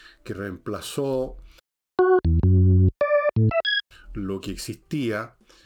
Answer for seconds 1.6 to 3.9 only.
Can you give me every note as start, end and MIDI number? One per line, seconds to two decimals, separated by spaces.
1.99 2.19 66
2.25 2.39 40
2.43 2.88 42
3.01 3.29 74
3.36 3.49 45
3.51 3.60 76
3.65 3.80 92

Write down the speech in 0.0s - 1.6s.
que reemplazó